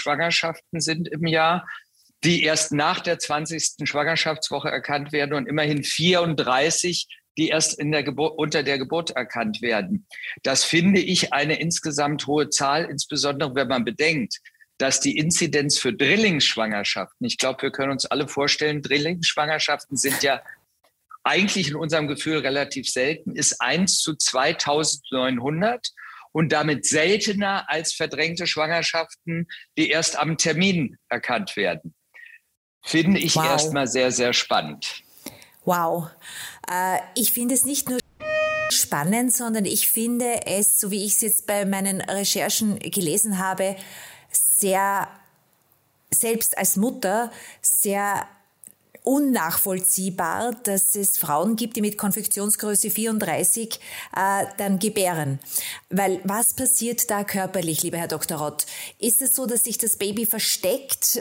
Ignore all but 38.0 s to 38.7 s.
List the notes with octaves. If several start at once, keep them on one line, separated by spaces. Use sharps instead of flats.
D#5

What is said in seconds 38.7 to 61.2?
spannend, sondern ich finde es, so wie ich es jetzt bei meinen Recherchen gelesen habe, sehr, selbst als Mutter, sehr unnachvollziehbar, dass es Frauen gibt, die mit Konfektionsgröße 34 äh, dann gebären. Weil was passiert da körperlich, lieber Herr Dr. Rott? Ist es so, dass sich das Baby versteckt?